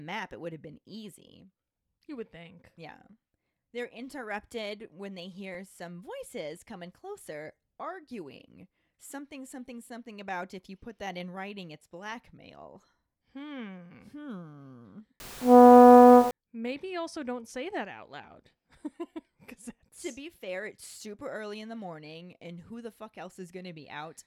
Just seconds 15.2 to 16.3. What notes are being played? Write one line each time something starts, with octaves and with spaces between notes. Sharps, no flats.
B3